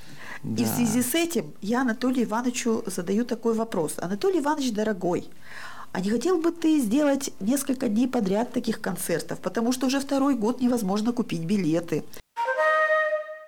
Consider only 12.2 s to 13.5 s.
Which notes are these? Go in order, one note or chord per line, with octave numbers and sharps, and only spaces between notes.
A#5
C5
D#5